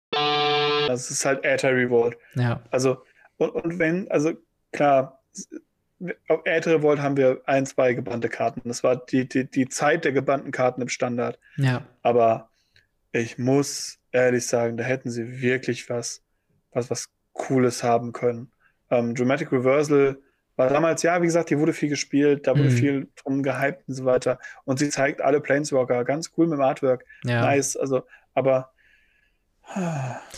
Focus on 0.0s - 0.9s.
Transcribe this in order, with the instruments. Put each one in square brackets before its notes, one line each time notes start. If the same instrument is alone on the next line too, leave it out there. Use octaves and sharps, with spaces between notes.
[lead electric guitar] A4 F#5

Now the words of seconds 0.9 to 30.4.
Also es ist halt Aether Revolt. Ja, Also, und, und wenn, also klar, auf Aether Revolt haben wir ein, zwei gebannte Karten. Das war die, die, die Zeit der gebannten Karten im Standard. ja, Aber ich muss ehrlich sagen, da hätten sie wirklich was, was, was Cooles haben können. Ähm, Dramatic Reversal war damals, ja, wie gesagt, die wurde viel gespielt, da wurde Mhm. viel drum gehypt und so weiter. Und sie zeigt alle Planeswalker ganz cool mit dem Artwork. ja. Nice, also, aber Ja,